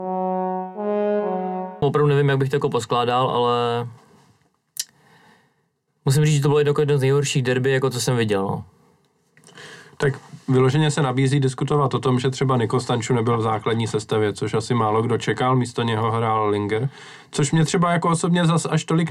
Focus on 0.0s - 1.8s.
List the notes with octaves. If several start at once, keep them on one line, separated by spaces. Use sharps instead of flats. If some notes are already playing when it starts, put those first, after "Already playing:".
Already playing: F#3
G#3
F#3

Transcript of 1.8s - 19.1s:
opravdu nevím, jak bych to jako poskládal, ale musím říct, že to bylo jedno z nejhorších derby, jako co jsem viděl. No. Tak vyloženě se nabízí diskutovat o tom, že třeba Niko Stanču nebyl v základní sestavě, což asi málo kdo čekal, místo něho hrál Linger, což mě třeba jako osobně zas až tolik